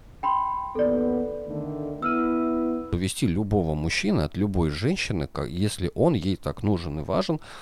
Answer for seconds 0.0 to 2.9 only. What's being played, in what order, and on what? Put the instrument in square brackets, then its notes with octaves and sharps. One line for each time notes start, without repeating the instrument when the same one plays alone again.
[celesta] G5 B5 C6
[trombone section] A1 D#2 B3 [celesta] A4 D5
[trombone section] D3 D#3 A3
[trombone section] B3 E4 [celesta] E6 F6 D#7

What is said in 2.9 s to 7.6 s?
увести любого мужчины от любой женщины, если он ей так нужен и важен